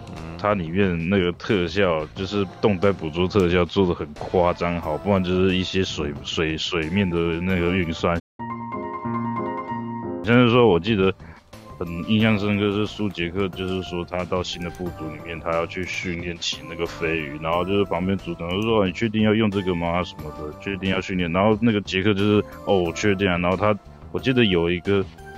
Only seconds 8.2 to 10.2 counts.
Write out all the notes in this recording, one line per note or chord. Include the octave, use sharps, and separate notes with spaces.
A#2 A#5
C6
A#5
F3 G#3 C4 C6
A#5
C6
A#2 A#5
C6
A#5
F3 G#3 C4 C6
A#5
C6
A#2 A#5
F3 G#3 C4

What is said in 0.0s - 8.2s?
它里面那个特效，就是动态捕捉特效做的很夸张，好，不然就是一些水水水面的那个运算。